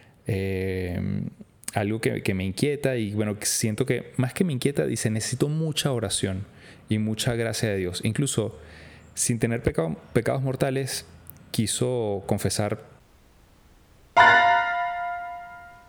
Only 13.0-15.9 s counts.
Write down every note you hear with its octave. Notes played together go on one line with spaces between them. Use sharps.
F5 A#5 B5 F#6 A6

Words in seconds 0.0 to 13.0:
eh, algo que, me inquieta y bueno, siento que más que me inquieta, dice, necesito mucha oración y mucha gracia de Dios. Incluso sin tener pecados mortales, quiso confesar